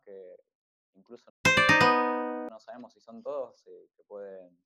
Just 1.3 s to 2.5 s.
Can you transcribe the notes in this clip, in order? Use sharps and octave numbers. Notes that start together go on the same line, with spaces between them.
C5
D5
D#4
B3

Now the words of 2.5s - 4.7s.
no sabemos si son todos, eh, que pueden